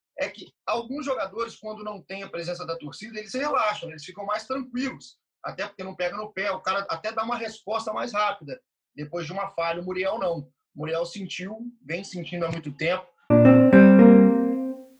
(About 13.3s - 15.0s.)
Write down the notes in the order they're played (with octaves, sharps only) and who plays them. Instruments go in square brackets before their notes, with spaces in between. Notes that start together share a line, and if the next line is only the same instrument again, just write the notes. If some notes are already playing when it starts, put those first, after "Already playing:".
Already playing: [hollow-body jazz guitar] A#2 D4
C4
G3 C4
A#3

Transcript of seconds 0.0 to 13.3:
é que alguns jogadores, quando não tem a presença da torcida, eles relaxam, eles ficam mais tranquilos, até porque não pega no pé, o cara até dá uma resposta mais rápida depois de uma falha. O Muriel não. Muriel sentiu, vem sentindo há muito tempo.